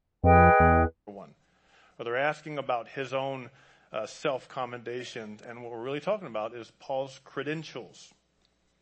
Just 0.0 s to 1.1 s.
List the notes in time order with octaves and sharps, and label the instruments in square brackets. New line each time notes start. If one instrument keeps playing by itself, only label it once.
[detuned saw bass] F2 [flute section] G#4 B4 D#5 G5
[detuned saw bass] E2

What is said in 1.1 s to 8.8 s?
one. Or they're asking about his own uh, self-commendation. And what we're really talking about is Paul's credentials.